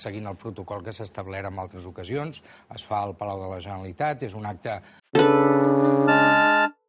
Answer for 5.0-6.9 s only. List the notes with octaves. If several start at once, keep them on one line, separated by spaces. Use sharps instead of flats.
C#3 D4 A4 B4
G#3 A5 F6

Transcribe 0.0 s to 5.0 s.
Seguint el protocol que s'ha establert en altres ocasions. Es fa al Palau de la Generalitat. És un acte